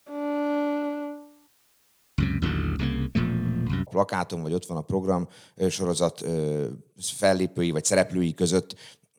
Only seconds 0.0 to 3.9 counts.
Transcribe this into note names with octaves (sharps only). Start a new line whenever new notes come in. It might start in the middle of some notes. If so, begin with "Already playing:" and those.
D4
C#2 F#2 C3
A1 D#2 D3 F#3
C2 C#3 G3 A#3
E1 A#2 F3 A3
C2 F#2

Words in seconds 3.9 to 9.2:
plakáton, vagy ott van a program sorozat fellépői vagy szereplői között,